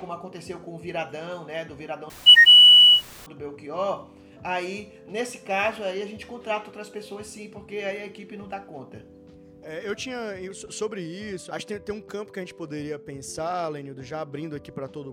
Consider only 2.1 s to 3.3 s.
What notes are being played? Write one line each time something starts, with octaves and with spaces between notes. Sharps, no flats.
F#7
A#6
F#7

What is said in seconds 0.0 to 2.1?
como aconteceu com o Viradão, né, do Viradão